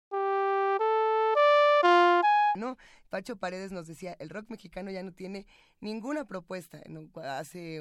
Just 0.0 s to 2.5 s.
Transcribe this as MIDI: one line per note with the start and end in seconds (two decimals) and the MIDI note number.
0.13 0.78 67
0.79 1.34 69
1.36 1.82 74
1.83 2.20 65
2.23 2.52 80